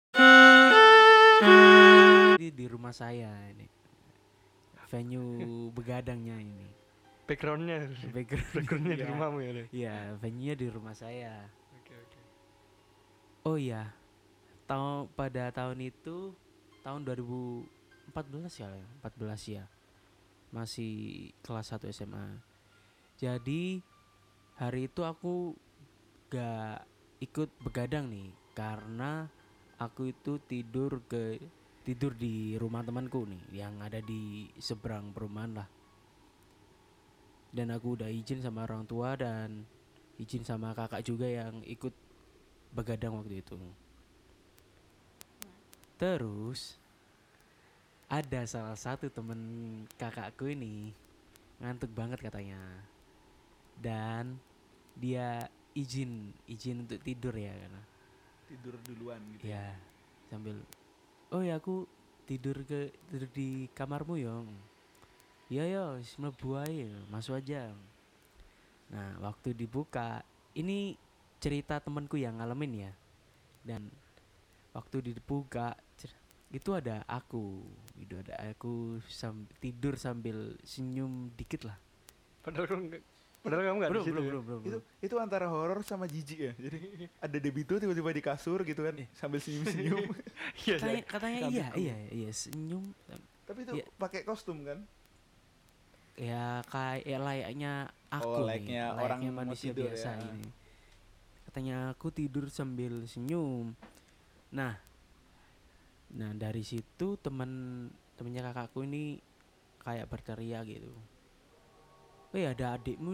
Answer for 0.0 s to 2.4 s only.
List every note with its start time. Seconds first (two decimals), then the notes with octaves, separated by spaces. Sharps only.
0.16 C4 F#5
0.72 A4
1.42 G#3 F#4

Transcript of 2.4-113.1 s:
ini di rumah saya ini. Venue begadangnya ini. Backgroundnya Background. backgroundnya di Iya. rumahmu ya. Dek? Iya, venue-nya di rumah saya. Oke oke. Oh iya, tahun pada tahun itu tahun 2014 ya, 14 ya, masih kelas 1 SMA. Jadi hari itu aku gak ikut begadang nih karena aku itu tidur ke tidur di rumah temanku nih yang ada di seberang perumahan lah. Dan aku udah izin sama orang tua dan izin sama kakak juga yang ikut begadang waktu itu. Terus ada salah satu temen kakakku ini ngantuk banget katanya. Dan dia izin izin untuk tidur ya karena Tidur duluan gitu. ya sambil oh ya aku tidur ke tidur di kamarmu yong ya ya wis mlebu masuk aja. Nah waktu dibuka ini cerita temanku yang ngalamin ya. Dan waktu dibuka itu ada aku itu ada aku sam- tidur sambil senyum dikit lah. Padahal padahal kamu nggak belum situ belum ya? belum belum itu belum. itu antara horor sama jijik ya? Jadi ada debito tiba-tiba di kasur gitu kan sambil senyum-senyum. Iya, katanya katanya iya iya iya senyum. Tapi itu Iya. pakai kostum kan ya kayak ya layaknya aku Oh, nih, layaknya orang mau manusia tidur biasa ya. ini. Katanya aku tidur sambil senyum. Nah nah dari situ teman temennya kakakku ini kayak berteriak gitu. Oh ya ada adikmu